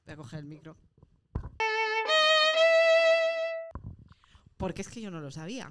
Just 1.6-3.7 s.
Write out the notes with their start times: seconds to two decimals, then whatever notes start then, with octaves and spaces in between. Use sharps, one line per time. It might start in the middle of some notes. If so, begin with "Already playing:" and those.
Already playing: A4
2.07 D#5
2.56 E5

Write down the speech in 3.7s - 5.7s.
Porque es que yo no lo sabía.